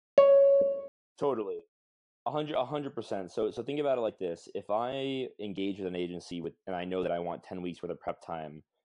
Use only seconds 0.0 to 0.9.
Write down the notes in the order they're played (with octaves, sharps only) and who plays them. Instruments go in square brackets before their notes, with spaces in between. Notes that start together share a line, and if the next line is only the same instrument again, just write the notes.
[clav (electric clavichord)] C#5